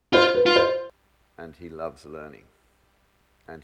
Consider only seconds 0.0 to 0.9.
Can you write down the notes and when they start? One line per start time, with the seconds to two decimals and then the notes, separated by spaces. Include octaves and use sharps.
0.13 F4 C5
0.35 B4
0.46 F4
0.56 C5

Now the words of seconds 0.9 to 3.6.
and he loves learning, and